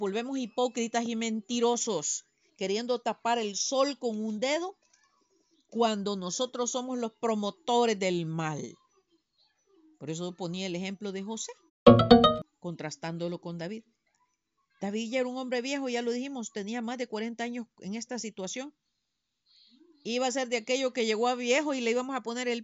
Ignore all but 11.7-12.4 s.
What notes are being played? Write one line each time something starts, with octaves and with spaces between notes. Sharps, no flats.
A#2 C#5
E5
A#3 F#5
D#5